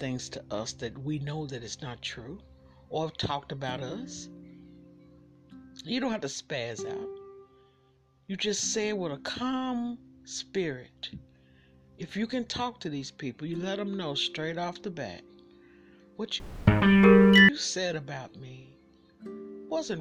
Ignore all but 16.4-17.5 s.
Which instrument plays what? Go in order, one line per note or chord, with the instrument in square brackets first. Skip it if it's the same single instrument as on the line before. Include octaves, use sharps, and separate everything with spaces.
[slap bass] G#2
G3
[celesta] G4 G#4 A#4
A6 B6 F#7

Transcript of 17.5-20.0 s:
you said about me wasn't